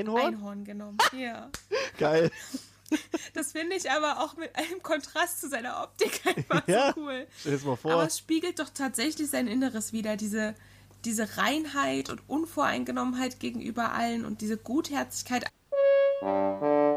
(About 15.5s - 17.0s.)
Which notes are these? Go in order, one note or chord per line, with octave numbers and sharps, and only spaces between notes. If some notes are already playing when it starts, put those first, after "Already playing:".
C#5
G2
D3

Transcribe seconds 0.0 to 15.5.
Einhorn? Einhorn genommen. Ja. Geil. Das finde ich aber auch mit einem Kontrast zu seiner Optik einfach Ja. so cool. Stell mal vor. Aber es spiegelt doch tatsächlich sein Inneres wieder, diese, diese Reinheit und Unvoreingenommenheit gegenüber allen und diese Gutherzigkeit,